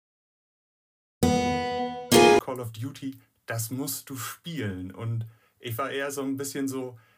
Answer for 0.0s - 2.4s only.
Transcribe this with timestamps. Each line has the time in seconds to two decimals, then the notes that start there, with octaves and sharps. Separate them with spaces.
1.23 B3
2.12 A#3 D#4 F4 G#4 B4 G#5